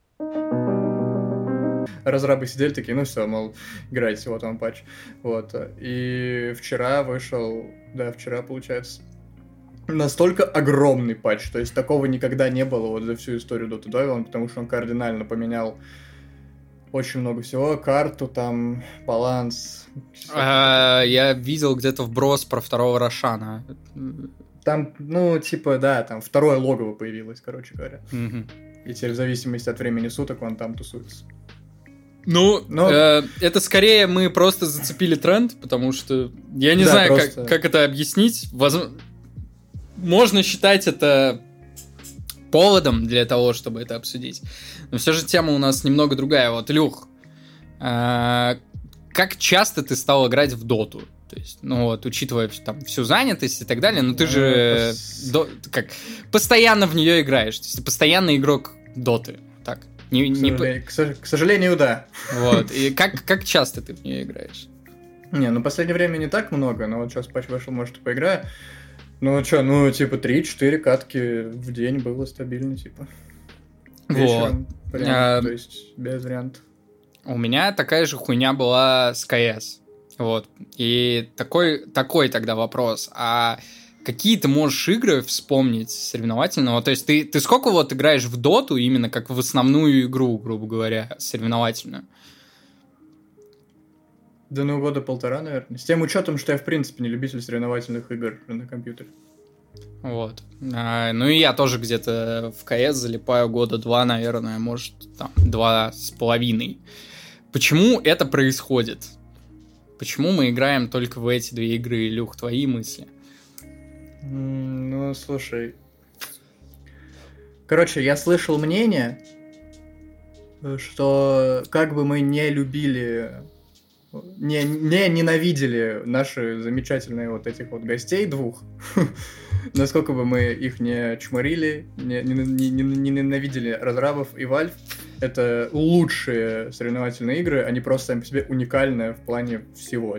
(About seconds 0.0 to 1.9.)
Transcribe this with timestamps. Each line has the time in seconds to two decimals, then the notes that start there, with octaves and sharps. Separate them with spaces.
0.20 D#4
0.35 D#4
0.51 B2
0.67 G3
0.83 D#4
0.99 B2
1.15 G3
1.31 G3
1.47 C4
1.63 D#4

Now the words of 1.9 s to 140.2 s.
разрабы сидели такие, ну, все, мол, играйте, вот вам патч. Вот, и вчера вышел, да, вчера, получается, настолько огромный патч, то есть такого никогда не было вот за всю историю Dota 2, он- потому что он кардинально поменял очень много всего, карту там, баланс. А, Я видел где-то вброс про второго Рошана. Там, ну, типа, да, там второе логово появилось, короче говоря. И теперь в зависимости от времени суток он там тусуется. Ну, Но- э, это скорее мы просто зацепили тренд, потому что я не Да, знаю, просто- как, как это объяснить. Возм- Можно считать это поводом для того, чтобы это обсудить. Но все же тема у нас немного другая. Вот, Илюх, э, как часто ты стал играть в доту? То есть, ну вот, учитывая там всю занятость и так далее, но ты Э, же пос- до- как постоянно в нее играешь. То есть ты постоянный игрок доты. Так. Не, К, не сожалению, к сож- к сожалению, да. вот. И как, как часто ты в нее играешь? Не, ну, в последнее время не так много, но вот сейчас вышел, может, поиграю. Ну, что, ну, типа, 3-4 катки в день было стабильно, типа. Вот. Вечером прям, А, то есть, без вариантов. У меня такая же хуйня была с КС. Вот. И такой, такой тогда вопрос. А какие ты можешь игры вспомнить соревновательного? То есть ты, ты сколько вот играешь в доту именно как в основную игру, грубо говоря, соревновательную? Да ну года полтора, наверное. С тем учетом, что я в принципе не любитель соревновательных игр на компьютере. Вот. А, ну и я тоже где-то в КС залипаю года два, наверное, может, там, два с половиной. Почему это происходит? Почему мы играем только в эти две игры, Илюх, твои мысли? Ну, слушай. Короче, я слышал мнение, что как бы мы не любили, не, не ненавидели наши замечательные вот этих вот гостей двух, насколько бы мы их не чморили, не, не, не, не ненавидели разрабов и Valve, это лучшие соревновательные игры, они просто сами по себе уникальные в плане всего.